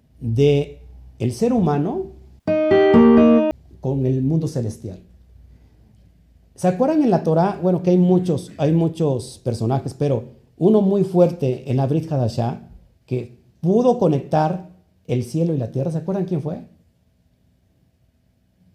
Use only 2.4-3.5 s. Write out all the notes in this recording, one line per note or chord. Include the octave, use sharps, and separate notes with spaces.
D#4
G4
A#3
D#4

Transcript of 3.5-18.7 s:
con el mundo celestial. ¿Se acuerdan en la Torah? Bueno, que hay muchos, hay muchos personajes, pero uno muy fuerte en la Brit Hadashah que pudo conectar el cielo y la tierra. ¿Se acuerdan quién fue?